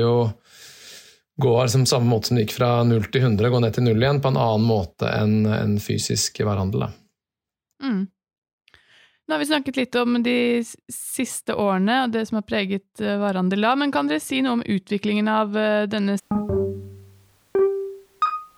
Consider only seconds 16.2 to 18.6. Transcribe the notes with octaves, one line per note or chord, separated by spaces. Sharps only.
G#3
G2
G4
D#6